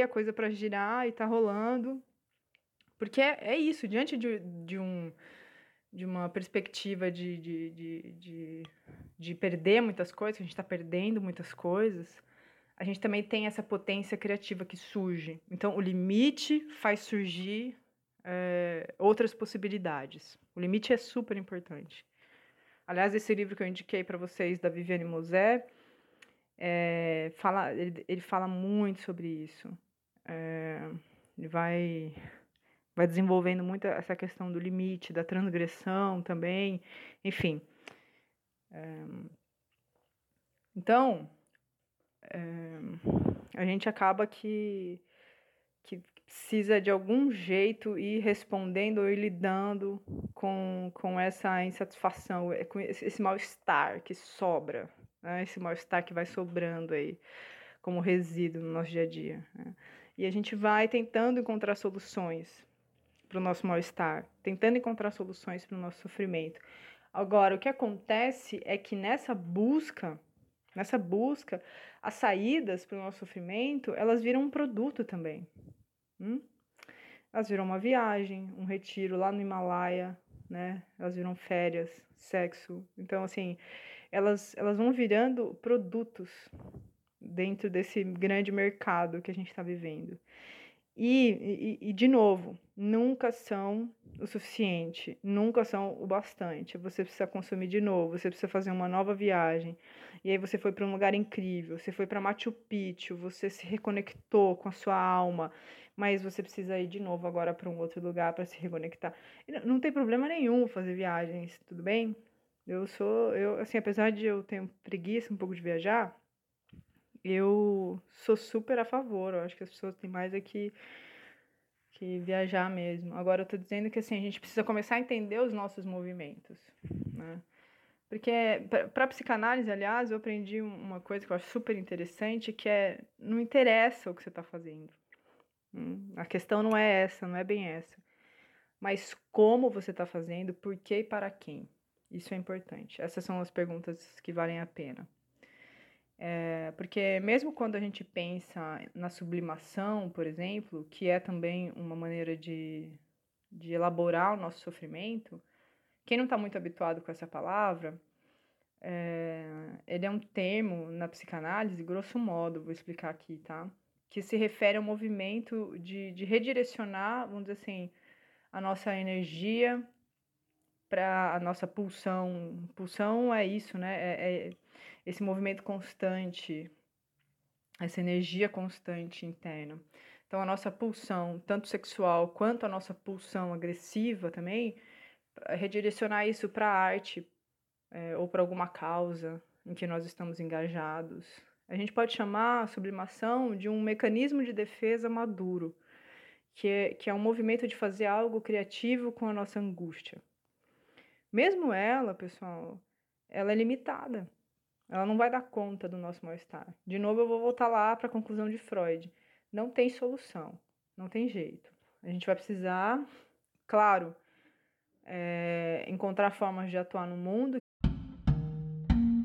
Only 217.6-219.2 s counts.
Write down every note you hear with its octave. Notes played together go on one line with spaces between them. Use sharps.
C4
D#3
A#3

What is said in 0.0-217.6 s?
a coisa para girar e tá rolando. Porque é, é isso, diante de, de, um, de uma perspectiva de, de, de, de, de perder muitas coisas, a gente está perdendo muitas coisas, a gente também tem essa potência criativa que surge. Então, o limite faz surgir é, outras possibilidades. O limite é super importante. Aliás, esse livro que eu indiquei para vocês, da Viviane Mosé, é, fala, ele, ele, fala muito sobre isso. É, ele vai, vai desenvolvendo muito essa questão do limite, da transgressão também, enfim. É, então, é, a gente acaba que que precisa de algum jeito ir respondendo ou ir lidando com, com essa insatisfação, é, com esse mal-estar que sobra, né? esse mal-estar que vai sobrando aí como resíduo no nosso dia a dia. Né? E a gente vai tentando encontrar soluções para o nosso mal-estar, tentando encontrar soluções para o nosso sofrimento. Agora, o que acontece é que nessa busca, nessa busca, as saídas para o nosso sofrimento, elas viram um produto também. Hum? Elas viram uma viagem, um retiro lá no Himalaia, né? Elas viram férias, sexo. Então, assim, elas, elas vão virando produtos dentro desse grande mercado que a gente está vivendo. E, e, e, de novo, nunca são o suficiente, nunca são o bastante. Você precisa consumir de novo, você precisa fazer uma nova viagem. E aí você foi para um lugar incrível, você foi para Machu Picchu, você se reconectou com a sua alma, mas você precisa ir de novo agora para um outro lugar para se reconectar. Não tem problema nenhum fazer viagens, tudo bem? Eu sou, eu assim, apesar de eu ter preguiça um pouco de viajar, eu sou super a favor. Eu acho que as pessoas têm mais aqui que viajar mesmo. Agora eu tô dizendo que assim, a gente precisa começar a entender os nossos movimentos, né? Porque para psicanálise, aliás, eu aprendi uma coisa que eu acho super interessante, que é não interessa o que você está fazendo. Hum, a questão não é essa, não é bem essa. Mas como você está fazendo, por que e para quem? Isso é importante. Essas são as perguntas que valem a pena. É, porque mesmo quando a gente pensa na sublimação, por exemplo, que é também uma maneira de, de elaborar o nosso sofrimento, quem não está muito habituado com essa palavra, é, ele é um termo na psicanálise, grosso modo, vou explicar aqui, tá? Que se refere ao movimento de, de redirecionar, vamos dizer assim, a nossa energia para a nossa pulsão. Pulsão é isso, né? É, é esse movimento constante, essa energia constante interna. Então, a nossa pulsão, tanto sexual quanto a nossa pulsão agressiva também, redirecionar isso para a arte é, ou para alguma causa em que nós estamos engajados. A gente pode chamar a sublimação de um mecanismo de defesa maduro, que é, que é um movimento de fazer algo criativo com a nossa angústia. Mesmo ela, pessoal, ela é limitada. Ela não vai dar conta do nosso mal-estar. De novo, eu vou voltar lá para a conclusão de Freud. Não tem solução. Não tem jeito. A gente vai precisar, claro, é, encontrar formas de atuar no mundo